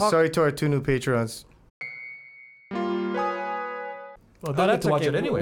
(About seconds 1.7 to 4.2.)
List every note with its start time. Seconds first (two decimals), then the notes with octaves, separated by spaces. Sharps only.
1.81 C7 C#7
2.71 G3 A#3 F4
3.14 B4 C#5 G#5 D#6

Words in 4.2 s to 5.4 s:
Well, Oh, they'll get that's to watch okay. it anyway.